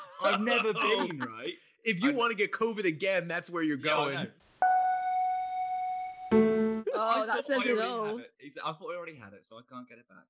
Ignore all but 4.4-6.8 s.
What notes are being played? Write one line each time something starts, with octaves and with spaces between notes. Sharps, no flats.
F#5
A3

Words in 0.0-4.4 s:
I've never been, right? If you want to get COVID again, that's where you're going. know.